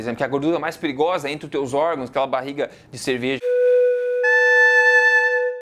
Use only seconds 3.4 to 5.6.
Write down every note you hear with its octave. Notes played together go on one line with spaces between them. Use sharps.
B4
A5